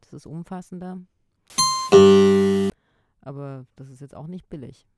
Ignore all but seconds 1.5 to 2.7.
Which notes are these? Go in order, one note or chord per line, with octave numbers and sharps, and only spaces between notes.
C6
G2